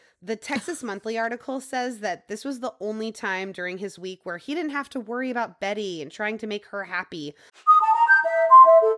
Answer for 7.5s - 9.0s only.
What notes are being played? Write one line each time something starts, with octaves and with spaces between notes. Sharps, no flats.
D#6
A5
A#5
G6
E5
C6
E5
A4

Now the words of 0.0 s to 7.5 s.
The Texas Monthly article says that this was the only time during his week where he didn't have to worry about Betty and trying to make her happy,